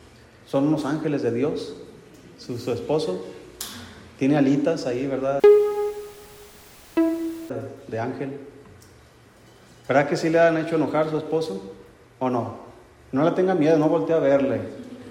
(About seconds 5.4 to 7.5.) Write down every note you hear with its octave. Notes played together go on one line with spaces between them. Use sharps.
G#4
E4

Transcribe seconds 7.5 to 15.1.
De, de ángel. ¿Verdad que sí le han hecho enojar a su esposo? ¿O no? No le tenga miedo, no voltee a verle.